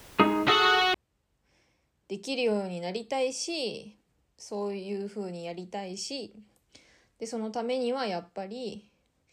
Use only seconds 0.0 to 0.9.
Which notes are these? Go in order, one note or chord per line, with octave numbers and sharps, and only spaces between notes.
G#3 D#4 G#4
F#4 G#4 A4 F#5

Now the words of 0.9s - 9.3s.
できるようになりたいし、そういう風にやりたいし、で、そのためにはやっぱり、